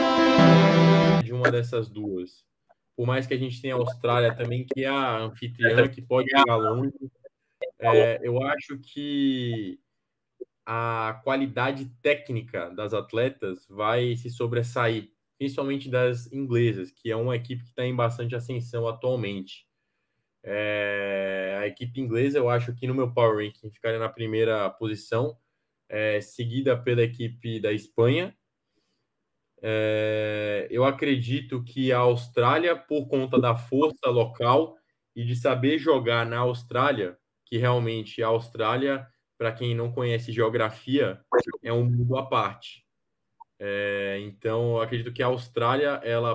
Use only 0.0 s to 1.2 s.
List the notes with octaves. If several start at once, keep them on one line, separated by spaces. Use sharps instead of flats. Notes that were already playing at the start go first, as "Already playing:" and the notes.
Already playing: C4 E4
E3 G3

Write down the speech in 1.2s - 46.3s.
de uma dessas duas? Por mais que a gente tenha a Austrália também, que é a anfitriã, que pode chegar longe, é, eu acho que a qualidade técnica das atletas vai se sobressair, principalmente das inglesas, que é uma equipe que está em bastante ascensão atualmente. É, a equipe inglesa, eu acho que no meu Power Ranking ficaria na primeira posição, é, seguida pela equipe da Espanha. É, eu acredito que a Austrália, por conta da força local e de saber jogar na Austrália, que realmente a Austrália, para quem não conhece geografia, é um mundo à parte. É, então, acredito que a Austrália, ela